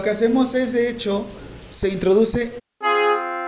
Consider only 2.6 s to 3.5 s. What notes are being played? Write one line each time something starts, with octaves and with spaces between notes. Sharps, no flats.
C4 F4 G#4